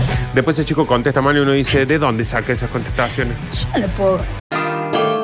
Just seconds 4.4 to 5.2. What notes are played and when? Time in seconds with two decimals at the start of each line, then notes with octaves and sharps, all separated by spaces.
4.52 D#3 G3 D4 F4 A#4 F5 D#6
4.93 A3 C#5 F5 G5 D6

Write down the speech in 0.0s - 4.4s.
Después el chico contesta mal y uno dice, ¿de dónde saca esas contestaciones? No lo puedo,